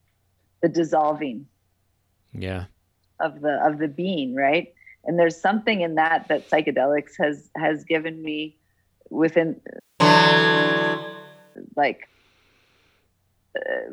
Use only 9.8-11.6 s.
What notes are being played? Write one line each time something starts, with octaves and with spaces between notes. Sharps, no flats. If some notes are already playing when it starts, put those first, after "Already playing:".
D3 E3 F#3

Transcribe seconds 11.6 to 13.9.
like uh,